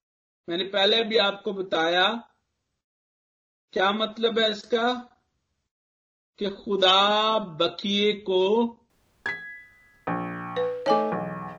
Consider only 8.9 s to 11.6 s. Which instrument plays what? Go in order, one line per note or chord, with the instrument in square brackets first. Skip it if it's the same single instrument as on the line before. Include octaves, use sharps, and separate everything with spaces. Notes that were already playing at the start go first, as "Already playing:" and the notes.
[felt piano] G#6 B6
A#1
[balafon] B4
[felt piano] A3 D#4 [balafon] C#5 G#5 D6
[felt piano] B1 E2